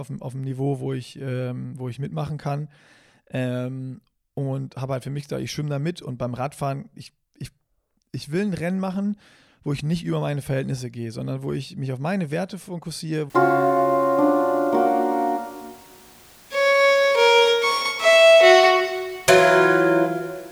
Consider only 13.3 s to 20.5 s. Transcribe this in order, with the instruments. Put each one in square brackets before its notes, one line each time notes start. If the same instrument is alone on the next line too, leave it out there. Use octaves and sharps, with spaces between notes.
[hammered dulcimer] C#3 F4 F#4
D4
A#3 F#4
[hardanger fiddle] C#5
A#4
C#6
E5
F#4
[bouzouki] E3 F#3 F4